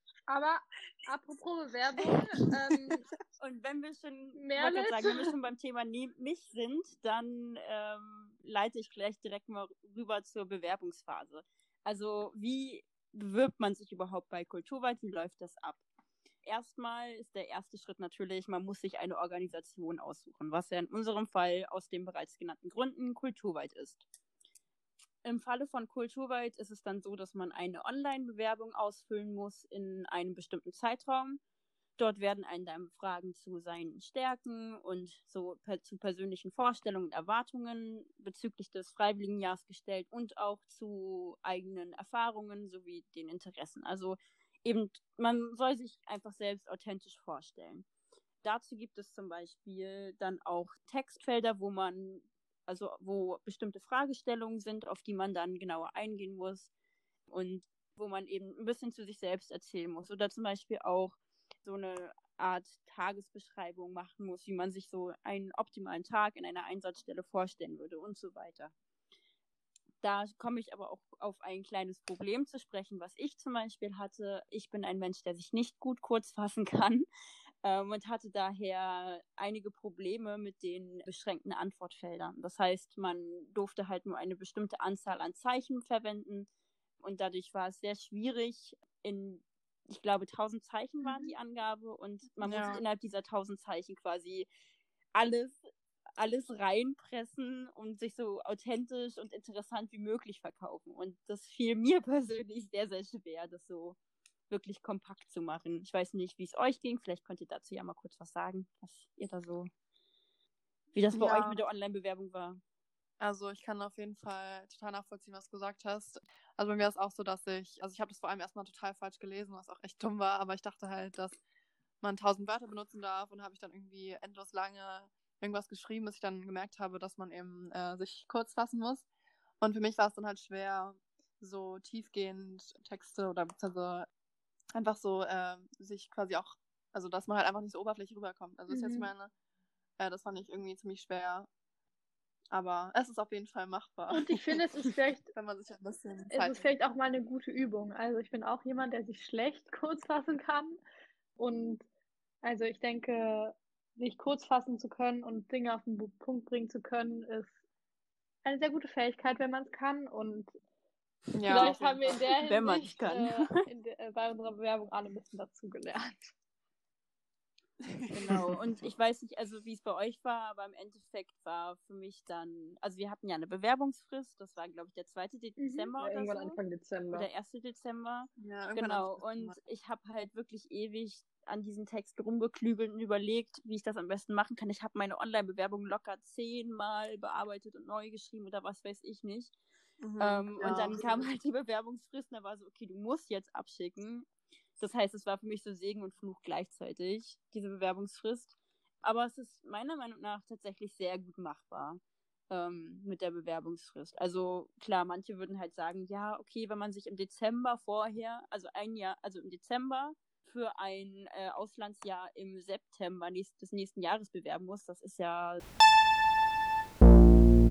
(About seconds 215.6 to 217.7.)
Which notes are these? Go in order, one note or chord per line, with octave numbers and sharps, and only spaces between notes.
A5
A#1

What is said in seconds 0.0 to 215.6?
Aber apropos Bewerbung, ähm, Und wenn wir schon, Merle? sagen, wenn wir schon beim Thema mich sind, dann ähm, leite ich gleich direkt mal rüber zur Bewerbungsphase. Also wie bewirbt man sich überhaupt bei Kulturweit? Wie läuft das ab? Erstmal ist der erste Schritt natürlich, man muss sich eine Organisation aussuchen, was ja in unserem Fall aus den bereits genannten Gründen Kulturweit ist. Im Falle von Kulturweit ist es dann so, dass man eine Online-Bewerbung ausfüllen muss in einem bestimmten Zeitraum. Dort werden einem dann Fragen zu seinen Stärken und so per zu persönlichen Vorstellungen und Erwartungen bezüglich des Freiwilligenjahrs gestellt und auch zu eigenen Erfahrungen sowie den Interessen. Also eben, man soll sich einfach selbst authentisch vorstellen. Dazu gibt es zum Beispiel dann auch Textfelder, wo man, also wo bestimmte Fragestellungen sind, auf die man dann genauer eingehen muss und wo man eben ein bisschen zu sich selbst erzählen muss. Oder zum Beispiel auch so eine Art Tagesbeschreibung machen muss, wie man sich so einen optimalen Tag in einer Einsatzstelle vorstellen würde und so weiter. Da komme ich aber auch auf ein kleines Problem zu sprechen, was ich zum Beispiel hatte. Ich bin ein Mensch, der sich nicht gut kurz fassen kann ähm, und hatte daher einige Probleme mit den beschränkten Antwortfeldern. Das heißt, man durfte halt nur eine bestimmte Anzahl an Zeichen verwenden und dadurch war es sehr schwierig, in ich glaube, 1000 Zeichen waren die Angabe und man Ja. musste innerhalb dieser 1000 Zeichen quasi alles, alles reinpressen und sich so authentisch und interessant wie möglich verkaufen. Und das fiel mir persönlich sehr, sehr schwer, das so wirklich kompakt zu machen. Ich weiß nicht, wie es euch ging. Vielleicht könnt ihr dazu ja mal kurz was sagen, was ihr da so, wie das bei Ja. euch mit der Online-Bewerbung war. Also ich kann auf jeden Fall total nachvollziehen, was du gesagt hast. Also bei mir ist auch so, dass ich, also ich habe das vor allem erstmal total falsch gelesen, was auch echt dumm war, aber ich dachte halt, dass man tausend Wörter benutzen darf und habe ich dann irgendwie endlos lange irgendwas geschrieben, bis ich dann gemerkt habe, dass man eben äh, sich kurz fassen muss. Und für mich war es dann halt schwer, so tiefgehend Texte oder beziehungsweise einfach so äh, sich quasi auch, also dass man halt einfach nicht so oberflächlich rüberkommt. Also das ist jetzt Mhm. meine, äh, das fand ich irgendwie ziemlich schwer. Aber es ist auf jeden Fall machbar. und ich finde, es ist vielleicht wenn man sich ein bisschen Es Zeit ist vielleicht auch mal eine gute Übung. Also ich bin auch jemand, der sich schlecht kurz fassen kann. Und also ich denke, sich kurz fassen zu können und Dinge auf den Punkt bringen zu können, ist eine sehr gute Fähigkeit, wenn man es kann. Und ja, vielleicht haben wir in der Wenn man's Hinsicht kann. Äh, in der, äh, bei unserer Bewerbung alle ein bisschen dazugelernt. Genau. Und ich weiß nicht, also wie es bei euch war, aber im Endeffekt war für mich dann, also wir hatten ja eine Bewerbungsfrist, das war, glaube ich, der 2. Dezember Ja, oder irgendwann so. Anfang Dezember. Oder 1. Dezember. Ja, irgendwann Genau. Und ich habe halt wirklich ewig an diesen Text rumgeklügelt und überlegt, wie ich das am besten machen kann. Ich habe meine Online-Bewerbung locker zehnmal bearbeitet und neu geschrieben oder was weiß ich nicht. Mhm. Ähm, ja. Und dann kam halt die Bewerbungsfrist und da war so, okay, du musst jetzt abschicken. Das heißt, es war für mich so Segen und Fluch gleichzeitig, diese Bewerbungsfrist. Aber es ist meiner Meinung nach tatsächlich sehr gut machbar ähm, mit der Bewerbungsfrist. Also klar, manche würden halt sagen, ja, okay, wenn man sich im Dezember vorher, also ein Jahr, also im Dezember für ein äh, Auslandsjahr im September nächst, des nächsten Jahres bewerben muss, das ist ja